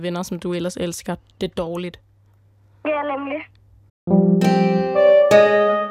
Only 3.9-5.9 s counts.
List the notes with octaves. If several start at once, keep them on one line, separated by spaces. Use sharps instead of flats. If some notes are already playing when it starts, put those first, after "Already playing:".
F3 G3
C4 G4
C#5 D5
G#3 D#5